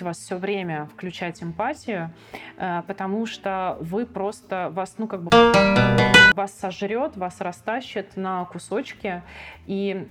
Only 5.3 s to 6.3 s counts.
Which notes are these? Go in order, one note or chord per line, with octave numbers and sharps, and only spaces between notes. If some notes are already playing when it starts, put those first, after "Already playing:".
A#3
G3
B2
B2
B4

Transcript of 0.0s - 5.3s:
вас все время включать эмпатию, потому что вы просто, вас, ну как бы